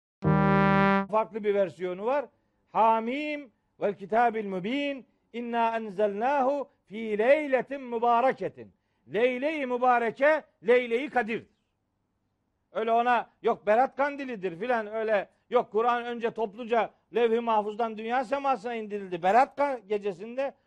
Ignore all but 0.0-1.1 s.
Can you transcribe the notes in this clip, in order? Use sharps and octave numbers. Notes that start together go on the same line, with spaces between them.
D#2 G3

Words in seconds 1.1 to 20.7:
farklı bir versiyonu var. Hamim vel kitabil mübin inna enzelnahu fi leyletin mübareketin. Leyle-i mübareke, leyle-i kadirdir. Öyle ona yok Berat Kandilidir filan öyle yok Kur'an önce topluca levh-i mahfuzdan dünya semasına indirildi. Berat gecesinde